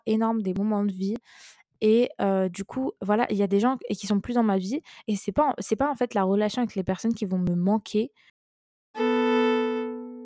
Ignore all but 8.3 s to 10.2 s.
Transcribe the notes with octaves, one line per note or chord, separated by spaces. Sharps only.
B3 A4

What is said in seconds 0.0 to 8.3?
énorme des moments de vie. Et euh, du coup, voilà, il y a des gens qui sont plus dans ma vie et c'est pas pas en fait la relation avec les personnes qui vont me manquer,